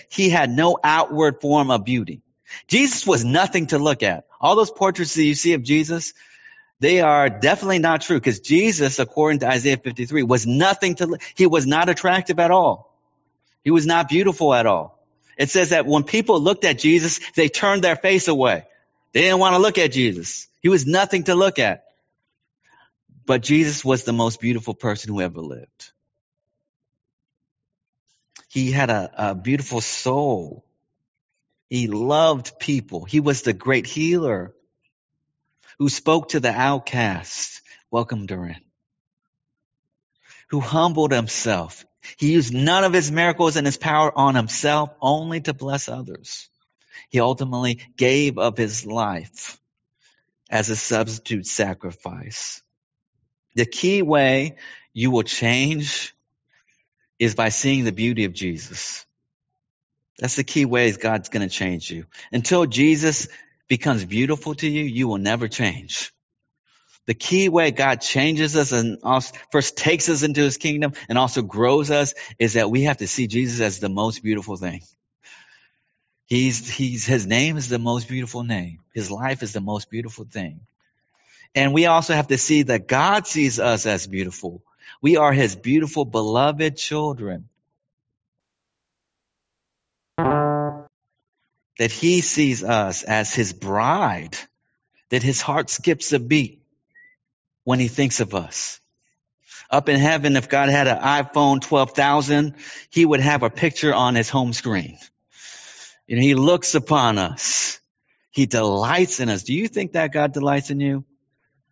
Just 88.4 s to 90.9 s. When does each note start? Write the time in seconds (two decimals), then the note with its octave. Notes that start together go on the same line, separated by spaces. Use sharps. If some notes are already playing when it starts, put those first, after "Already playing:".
90.18 E3
90.24 C3
90.31 D3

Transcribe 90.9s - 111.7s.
That he sees us as his bride, that his heart skips a beat when he thinks of us. Up in heaven, if God had an iPhone 12,000, he would have a picture on his home screen. You know, he looks upon us. He delights in us. Do you think that God delights in you?